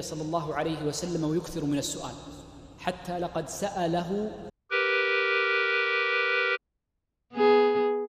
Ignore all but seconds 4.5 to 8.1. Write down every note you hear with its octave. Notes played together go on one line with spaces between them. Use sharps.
G4 A#4 B4
B3 G#4